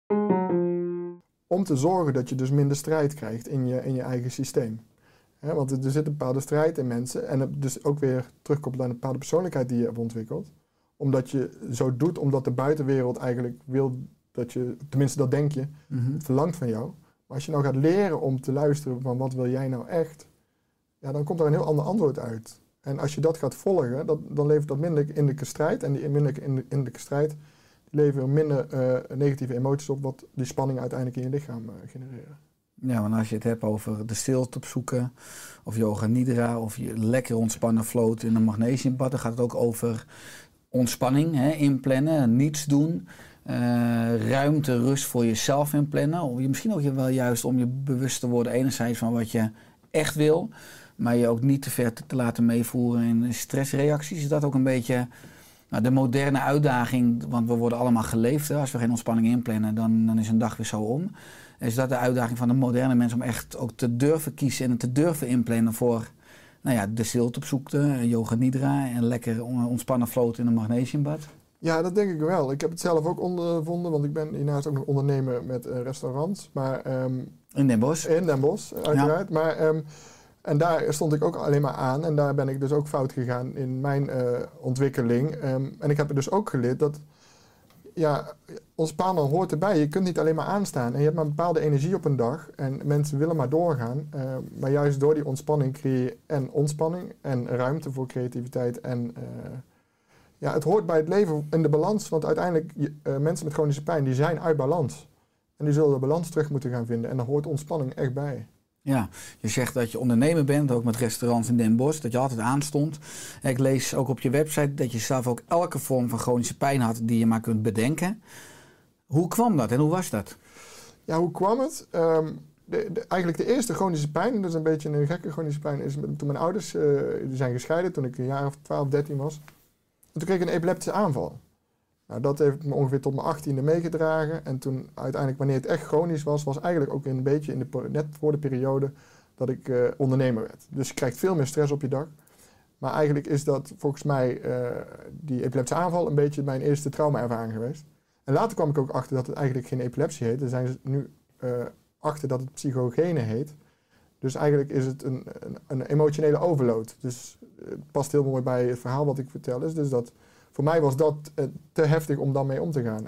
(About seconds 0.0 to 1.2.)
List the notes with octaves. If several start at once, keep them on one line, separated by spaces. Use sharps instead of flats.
G#3
F#3
F3